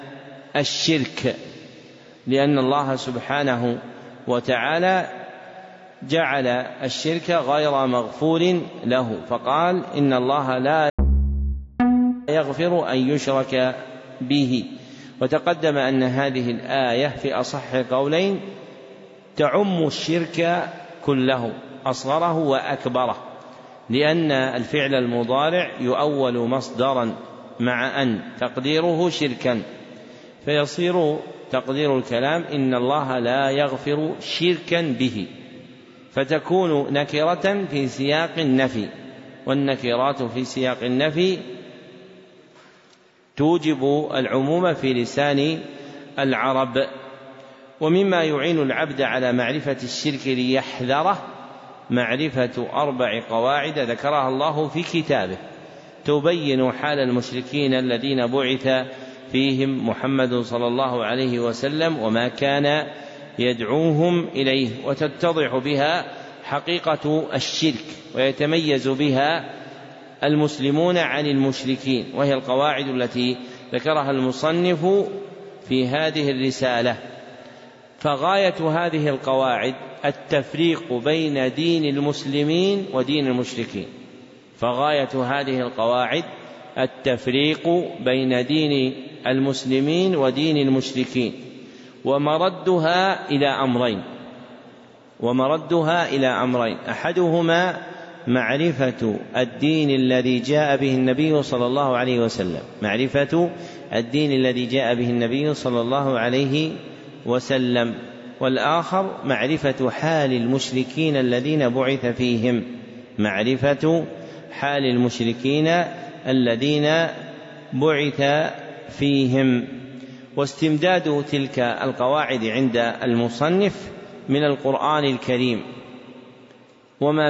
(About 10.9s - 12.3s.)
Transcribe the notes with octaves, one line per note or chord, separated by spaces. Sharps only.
C#2
B3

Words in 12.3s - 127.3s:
يغفر أن يشرك به. وتقدم أن هذه الآية في أصح قولين تعم الشرك كله أصغره وأكبره لأن الفعل المضارع يؤول مصدرا مع أن تقديره شركا. فيصير تقدير الكلام إن الله لا يغفر شركا به. فتكون نكرة في سياق النفي والنكرات في سياق النفي توجب العموم في لسان العرب ومما يعين العبد على معرفة الشرك ليحذره معرفة أربع قواعد ذكرها الله في كتابه تبين حال المشركين الذين بعث فيهم محمد صلى الله عليه وسلم وما كان يدعوهم إليه وتتضح بها حقيقة الشرك ويتميز بها المسلمون عن المشركين وهي القواعد التي ذكرها المصنف في هذه الرسالة. فغاية هذه القواعد التفريق بين دين المسلمين ودين المشركين. فغاية هذه القواعد التفريق بين دين المسلمين ودين المشركين. ومردها إلى أمرين. ومردها إلى أمرين. أحدهما معرفة الدين الذي جاء به النبي صلى الله عليه وسلم. معرفة الدين الذي جاء به النبي صلى الله عليه وسلم. والآخر معرفة حال المشركين الذين بعث فيهم. معرفة حال المشركين الذين بعث فيهم. واستمداد تلك القواعد عند المصنف من القرآن الكريم. وما